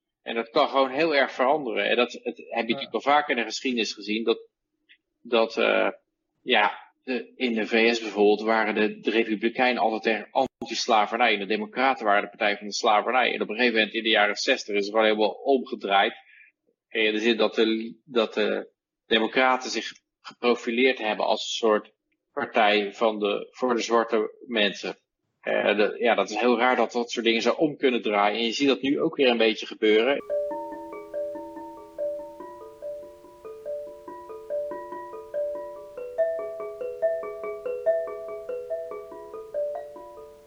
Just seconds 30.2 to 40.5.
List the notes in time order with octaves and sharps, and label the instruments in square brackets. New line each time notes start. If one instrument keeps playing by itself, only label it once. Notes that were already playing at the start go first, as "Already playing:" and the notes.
Already playing: [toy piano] G#4
D5
E4
E4
G#4
D5
E4
E4
G#4
D5
E4
F4
A4
D5
F4
F4
A4
D5
F4
F4
A4
D5
F4
F4
A4
D5
F4
G#4
B4
E5
G#4
G#4
B4
E5
G#4
G#4
B4
E5
G#4
G#4
B4
E5
G#4
F4
A4
D5
F5
F4
A4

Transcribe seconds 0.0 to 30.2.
En dat kan gewoon heel erg veranderen. En dat het, heb je natuurlijk al vaker in de geschiedenis gezien. Dat, dat uh, ja, de, in de VS bijvoorbeeld waren de, de Republikeinen altijd tegen anti-slavernij. En de Democraten waren de partij van de slavernij. En op een gegeven moment in de jaren 60 is het gewoon helemaal omgedraaid. En je ziet dat de, dat de Democraten zich geprofileerd hebben als een soort partij van de, voor de zwarte mensen. Uh, ja, dat is heel raar dat dat soort dingen zo om kunnen draaien. En je ziet dat nu ook weer een beetje gebeuren.